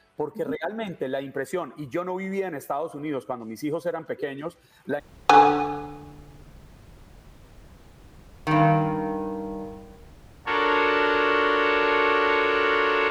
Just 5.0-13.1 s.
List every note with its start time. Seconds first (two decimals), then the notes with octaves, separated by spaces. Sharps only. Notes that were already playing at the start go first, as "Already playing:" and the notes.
5.29 D3 G#5
8.47 G2 D#3
10.46 D4 F4 F#4 A4 A#4 C#5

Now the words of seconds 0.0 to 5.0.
porque realmente la impresión, y yo no vivía en Estados Unidos cuando mis hijos eran pequeños, la